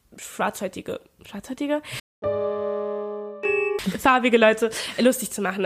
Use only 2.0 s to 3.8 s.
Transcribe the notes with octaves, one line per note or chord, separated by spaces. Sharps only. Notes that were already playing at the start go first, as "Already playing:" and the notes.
G#3 D5
G4 G#4 E7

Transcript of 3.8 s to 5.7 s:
farbige Leute lustig zu machen.